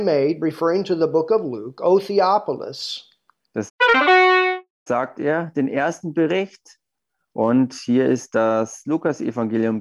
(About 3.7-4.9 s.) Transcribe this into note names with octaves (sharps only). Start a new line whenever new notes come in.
B4
A#4
C4
D4
F#4